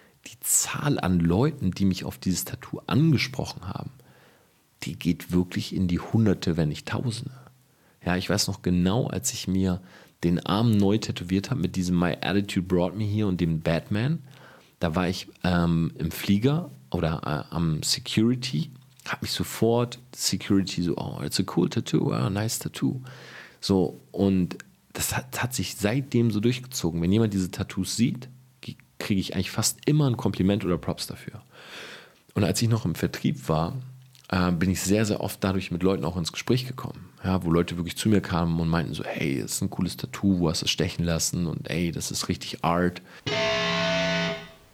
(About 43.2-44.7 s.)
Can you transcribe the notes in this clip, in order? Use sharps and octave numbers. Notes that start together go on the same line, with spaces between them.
G#4 E5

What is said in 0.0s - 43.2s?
die Zahl an Leuten, die mich auf dieses Tattoo angesprochen haben, die geht wirklich in die Hunderte, wenn nicht Tausende. Ja, ich weiß noch genau, als ich mir den Arm neu tätowiert habe mit diesem My Attitude Brought Me Here und dem Batman. Da war ich ähm, im Flieger oder äh, am Security, habe mich sofort Security so, oh, it's a cool Tattoo, oh, nice Tattoo. So, und das hat, hat sich seitdem so durchgezogen. Wenn jemand diese Tattoos sieht, kriege ich eigentlich fast immer ein Kompliment oder Props dafür. Und als ich noch im Vertrieb war, äh, bin ich sehr, sehr oft dadurch mit Leuten auch ins Gespräch gekommen. Ja, wo Leute wirklich zu mir kamen und meinten so, hey, das ist ein cooles Tattoo, wo hast du es stechen lassen und ey, das ist richtig Art.